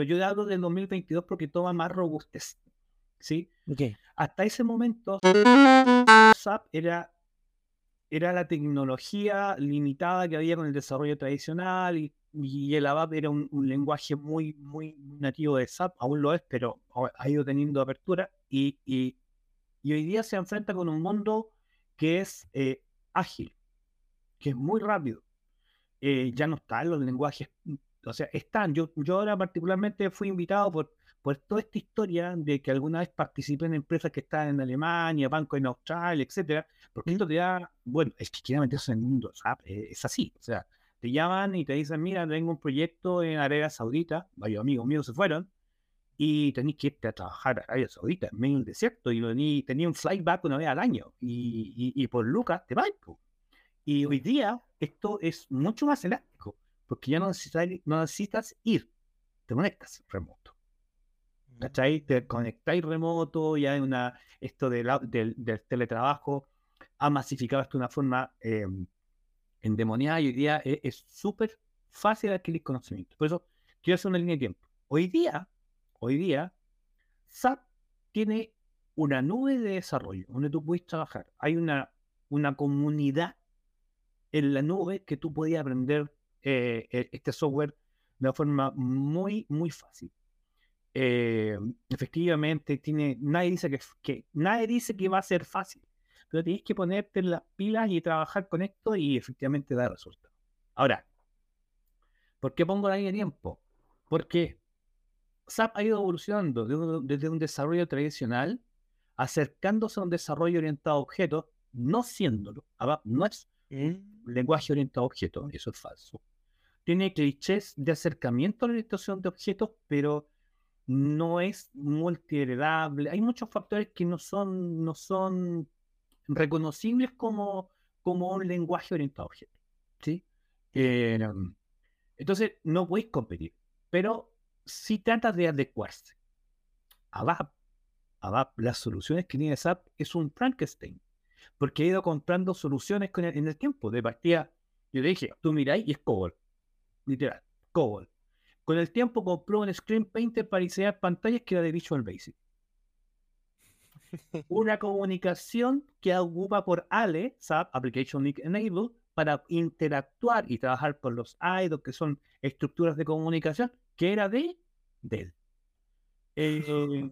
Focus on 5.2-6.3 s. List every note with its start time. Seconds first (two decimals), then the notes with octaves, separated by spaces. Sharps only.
5.24 F#3
5.34 G#3
5.45 B3
5.55 C#4
5.65 C4
5.86 B3
6.07 A3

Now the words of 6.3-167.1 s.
SAP era, era la tecnología limitada que había con el desarrollo tradicional y y el ABAP era un, lenguaje muy, muy nativo de SAP, aún lo es, pero ha ido teniendo apertura y, y, hoy día se enfrenta con un mundo que es eh, ágil, que es muy rápido. Eh, ya no están los lenguajes, o sea, están. Yo, yo ahora particularmente fui invitado por, por toda esta historia de que alguna vez participé en empresas que están en Alemania, banco en Australia, etcétera, porque esto te da, bueno, es que quiere meterse en el mundo, SAP, es así, o sea, te llaman y te dicen, mira, tengo un proyecto en Arabia Saudita, varios amigos míos se fueron, y tenéis que irte a trabajar a Arabia Saudita, en medio del desierto, y tenía un flyback una vez al año, y, por Lucas te vas. Y hoy día esto es mucho más elástico, porque ya no necesitas, no necesitas ir, te conectas remoto. ¿Cachai? Te conectáis remoto, ya hay una, esto del, del, teletrabajo ha masificado esto de una forma eh, endemoniada y hoy día es súper fácil adquirir conocimiento. Por eso quiero hacer una línea de tiempo. Hoy día, hoy día, SAP tiene una nube de desarrollo donde tú puedes trabajar. Hay una, una comunidad en la nube que tú puedes aprender eh, e, este software de una forma muy, muy fácil. Eh, efectivamente, tiene, nadie dice que, que, nadie dice que va a ser fácil pero tienes que ponerte en las pilas y trabajar con esto y efectivamente dar resultados. Ahora, ¿por qué pongo la línea de tiempo? Porque SAP ha ido evolucionando desde un desarrollo tradicional, acercándose a un desarrollo orientado a objetos, no siéndolo. No es un lenguaje orientado a objetos, eso es falso. Tiene clichés de acercamiento a la orientación de objetos, pero no es multiheredable. Hay muchos factores que no son, no son reconocibles como, como un lenguaje orientado a objetos. ¿sí? Eh, entonces, no podéis competir, pero si tratas de adecuarse. ABAP, ABAP, las soluciones que tiene SAP es un Frankenstein, porque he ido comprando soluciones con en el tiempo. De partida, yo le dije, tú miráis y es COBOL, literal, COBOL. Con el tiempo compró un Screen Painter para diseñar pantallas que era de Visual Basic una comunicación que ocupa por ALE, SAP, Application Link Enable, para interactuar y trabajar con los IDOs, que son estructuras de comunicación, que era de Dell. Eh,